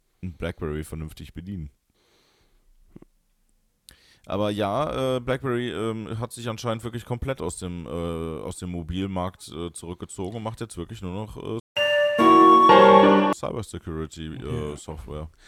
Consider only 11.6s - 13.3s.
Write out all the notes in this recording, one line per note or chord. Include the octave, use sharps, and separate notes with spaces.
D5 F7
A#3 E4 F#4 C#6
G3 A#4 C5 C#5 G#5 A5
D4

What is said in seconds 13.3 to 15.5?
Cybersecurity-Software.